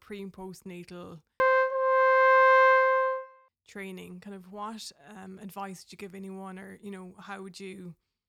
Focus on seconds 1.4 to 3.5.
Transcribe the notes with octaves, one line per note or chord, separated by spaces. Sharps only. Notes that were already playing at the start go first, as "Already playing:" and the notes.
Already playing: C5
C5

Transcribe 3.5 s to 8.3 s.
training kind of what um, advice would you give anyone or you know how would you